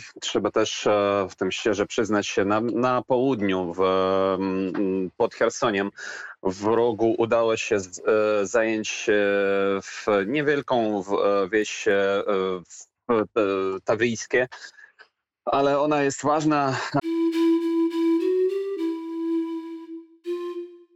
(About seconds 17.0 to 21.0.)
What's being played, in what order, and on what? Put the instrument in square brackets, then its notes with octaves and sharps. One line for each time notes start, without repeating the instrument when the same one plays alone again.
[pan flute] E4
E4
E4
E4
F#4
G4
E4
F4